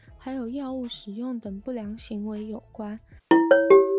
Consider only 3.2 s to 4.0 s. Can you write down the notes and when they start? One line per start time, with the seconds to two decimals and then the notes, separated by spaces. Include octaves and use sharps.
3.31 E4
3.51 C#5
3.70 G4